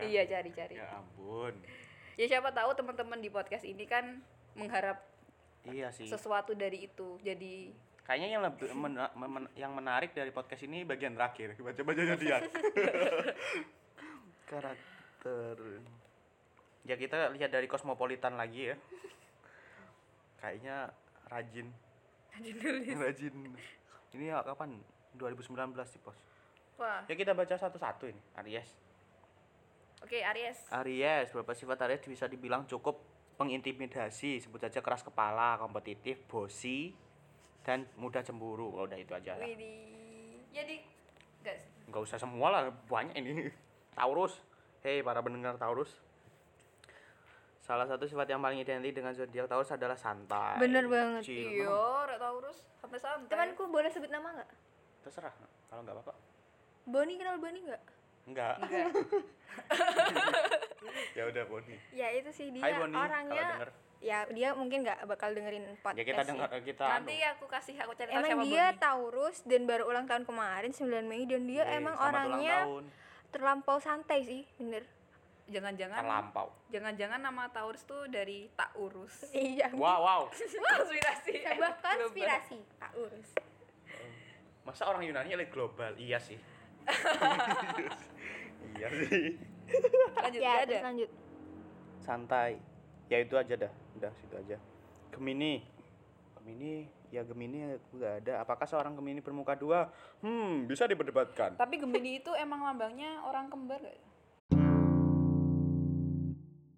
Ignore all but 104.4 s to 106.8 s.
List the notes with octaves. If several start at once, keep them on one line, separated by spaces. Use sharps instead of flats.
F2 D3